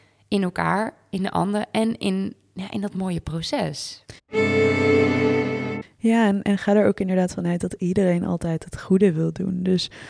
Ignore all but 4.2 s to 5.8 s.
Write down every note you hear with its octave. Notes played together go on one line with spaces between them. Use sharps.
G2 C3 G#3 B3 D4 A4